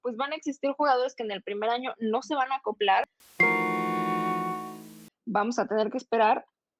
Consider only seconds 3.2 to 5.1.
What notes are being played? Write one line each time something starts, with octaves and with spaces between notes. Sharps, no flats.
E3 F3 A3 D#4 F#4 A#4 C7